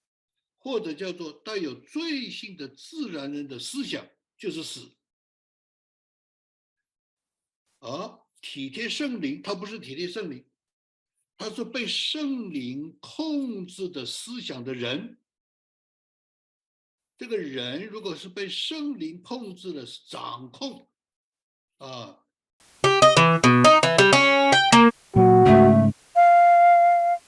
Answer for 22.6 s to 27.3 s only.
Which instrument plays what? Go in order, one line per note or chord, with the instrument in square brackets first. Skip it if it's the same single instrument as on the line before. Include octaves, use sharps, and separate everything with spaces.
[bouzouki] G4
D#5
E3
B2
D#4
E3
G3
C#4
G5
A#3
[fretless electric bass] A#2 F#3 [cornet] F#4
[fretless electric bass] G#2 C#3 [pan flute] A3
[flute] F5